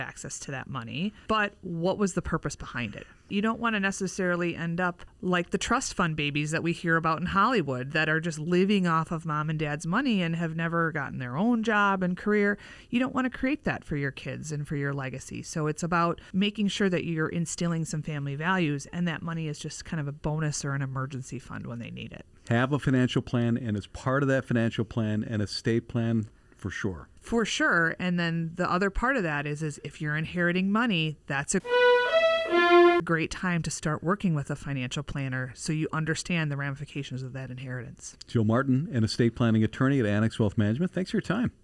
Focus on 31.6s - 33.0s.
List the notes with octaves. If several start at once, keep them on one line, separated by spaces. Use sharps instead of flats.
B4
E5
F4